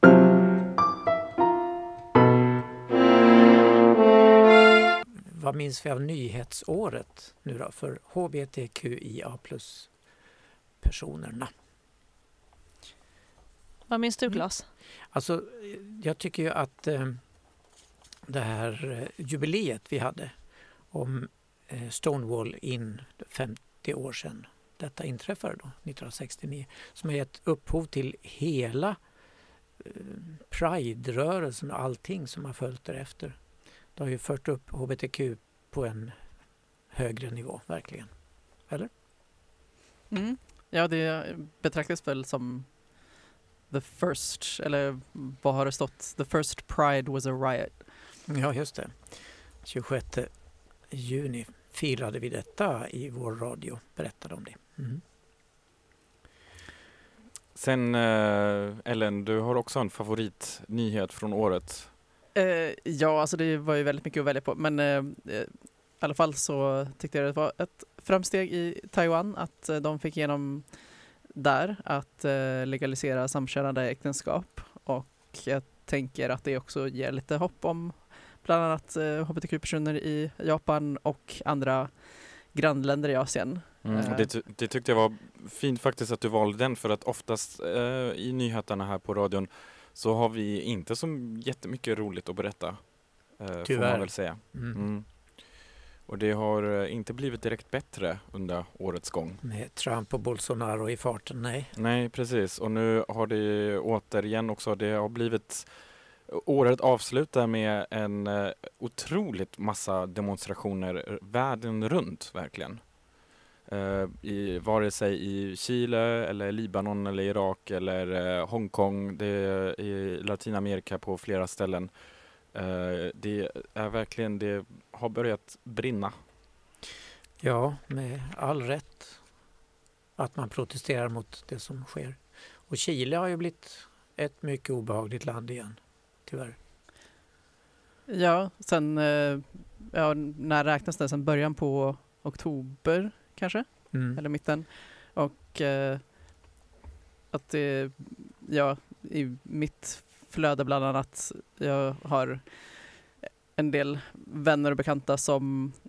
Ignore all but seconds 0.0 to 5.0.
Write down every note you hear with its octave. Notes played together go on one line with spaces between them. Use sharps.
C3 F3 F#3 F6
D6
E5
F4 A#5
B2 A4 B5
A#2 A#3 C4 E4
A3 C4
F4 F5